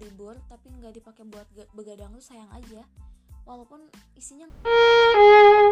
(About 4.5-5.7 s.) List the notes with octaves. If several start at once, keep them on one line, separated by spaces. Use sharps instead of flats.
A#4
G#4